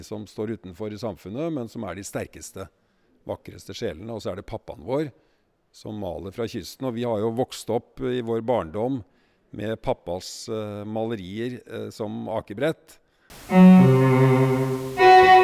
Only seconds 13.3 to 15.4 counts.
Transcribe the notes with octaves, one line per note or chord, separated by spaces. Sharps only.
F#3
C3
F#4 B4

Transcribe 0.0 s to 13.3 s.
som står utenfor i samfunnet, men som er de sterkeste, vakreste sjelene. Og så er det pappaen vår som maler fra kysten. Og vi har jo vokst opp i vår barndom med pappas uh, malerier uh, som akebrett.